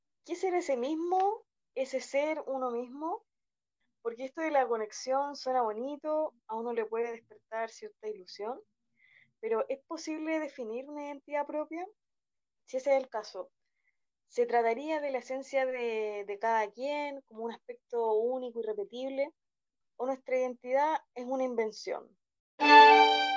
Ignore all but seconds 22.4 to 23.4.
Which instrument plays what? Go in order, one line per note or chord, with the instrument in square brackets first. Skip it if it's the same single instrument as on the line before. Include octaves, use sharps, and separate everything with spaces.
[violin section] D4 A4 A5
G5